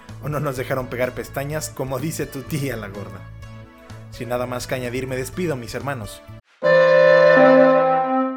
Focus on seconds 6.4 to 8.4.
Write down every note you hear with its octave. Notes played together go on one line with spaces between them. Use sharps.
E3 C5 D5
C4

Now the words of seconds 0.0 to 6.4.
o no nos dejaron pegar pestañas, como dice tu tía la gorda. Sin nada más que añadir, me despido, mis hermanos.